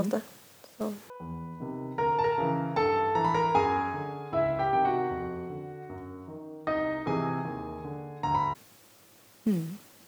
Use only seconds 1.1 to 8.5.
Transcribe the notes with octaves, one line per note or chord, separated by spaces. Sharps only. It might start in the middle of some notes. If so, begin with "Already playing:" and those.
Already playing: B4
E2
C3 D#3
D2 A#4 A#5
A5
A#4 A#5
C#3 E3
G2 A4 A5
E3 A#5
B5
A#4 A#5
F#2 G#4 G#5
D3
C#2 E4 E5
G4 G5
C3 D#3 G5
F#4 F#5
F2
D3
F#2
D#3
C2 D#4 D#5
C3 E3 G#4 G#5
D#2
D3
D2 A#5
B5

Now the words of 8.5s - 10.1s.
Mm.